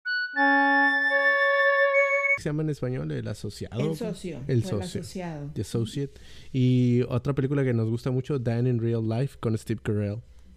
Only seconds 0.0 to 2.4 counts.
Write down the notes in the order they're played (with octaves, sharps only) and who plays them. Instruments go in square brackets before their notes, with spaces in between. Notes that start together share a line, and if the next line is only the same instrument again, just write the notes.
[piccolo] F#6
[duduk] C#4 [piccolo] A6
[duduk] C#5
[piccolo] C#7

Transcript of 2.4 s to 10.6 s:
que se llama en español? El asociado. El socio. El socio. asociado. The Associate. Y otra película que nos gusta mucho, Dan in Real Life, con Steve Carell.